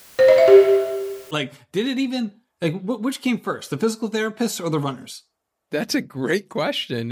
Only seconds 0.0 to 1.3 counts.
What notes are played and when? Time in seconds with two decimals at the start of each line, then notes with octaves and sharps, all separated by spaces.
0.19 C5
0.28 D#5
0.38 E5
0.48 G4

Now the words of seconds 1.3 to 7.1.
Like, did it even like which came first, the physical therapists or the runners? That's a great question.